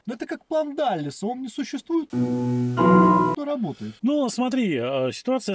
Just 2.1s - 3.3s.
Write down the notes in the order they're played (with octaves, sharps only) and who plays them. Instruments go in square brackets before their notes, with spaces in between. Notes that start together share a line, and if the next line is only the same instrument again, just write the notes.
[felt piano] B2
[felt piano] B1 E3 F#3 [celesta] B5 C6 F6
[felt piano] E5